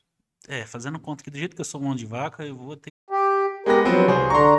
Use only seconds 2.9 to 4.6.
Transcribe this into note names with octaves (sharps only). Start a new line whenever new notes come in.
G4
G#3 B3 G4 A#4 A#6
G2 F3 F#3 B3 C4
C2 G#4 C5
D3 D4 A#5 C6 C#6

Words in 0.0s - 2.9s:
É, fazendo conta que do jeito que eu sou mão de vaca, eu vou ter